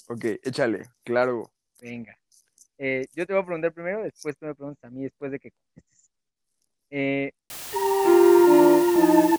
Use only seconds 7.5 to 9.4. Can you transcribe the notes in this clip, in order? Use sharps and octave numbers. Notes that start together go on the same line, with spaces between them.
G4 A#5
F4
E3 D4
F3 D#4 E4 A5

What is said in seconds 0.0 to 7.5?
Ok, échale, claro. Venga. Eh, yo te voy a preguntar primero, después tú me preguntas a mí, después de que contestes. Eh,